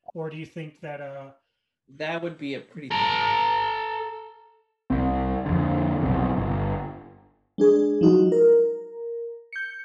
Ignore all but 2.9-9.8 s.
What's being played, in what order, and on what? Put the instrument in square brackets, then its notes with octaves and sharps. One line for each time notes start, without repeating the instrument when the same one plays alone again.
[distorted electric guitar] A4 A#5
[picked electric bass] C2 C4
F2 D3
B1 C3
G1
[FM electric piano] G#3 D4 G#4
F3 F#3 D#4 F#4
A#4
G6 C#7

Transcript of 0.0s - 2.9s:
or do you think that uh That would be a pretty